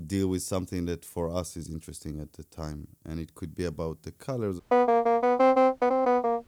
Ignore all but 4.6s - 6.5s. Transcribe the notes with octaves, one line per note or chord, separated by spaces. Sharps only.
B3
A#3
A#3
B3
C4
C4
B3
C4
B3
A#3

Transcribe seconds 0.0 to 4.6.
deal with something that for us is interesting at the time. And it could be about the colors